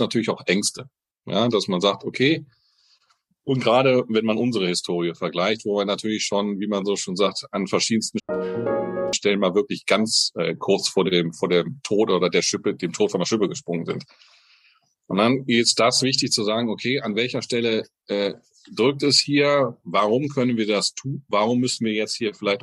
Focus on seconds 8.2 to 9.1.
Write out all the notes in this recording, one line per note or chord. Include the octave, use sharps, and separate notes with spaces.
F#3 A#4 D#5
A#2
G#4 C#5
F#3
C#5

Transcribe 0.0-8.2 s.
natürlich auch Ängste. Ja, dass man sagt, okay, und gerade wenn man unsere Historie vergleicht, wo wir natürlich schon, wie man so schon sagt, an verschiedensten